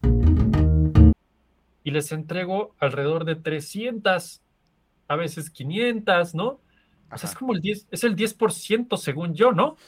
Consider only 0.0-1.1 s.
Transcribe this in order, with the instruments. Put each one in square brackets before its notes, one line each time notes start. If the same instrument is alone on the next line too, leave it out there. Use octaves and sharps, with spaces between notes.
[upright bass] A#1
E2 D#4
G#1 A2
D#2 D#3
D#2 A2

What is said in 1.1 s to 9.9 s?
Y les entrego alrededor de 300, a veces 500, ¿no? O sea, es como el 10, es el 10% según yo, ¿no?